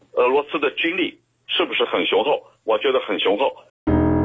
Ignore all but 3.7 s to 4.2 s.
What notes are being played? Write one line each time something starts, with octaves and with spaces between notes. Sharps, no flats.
E1 D#4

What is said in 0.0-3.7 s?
俄罗斯的军力是不是很雄厚？我觉得很雄厚。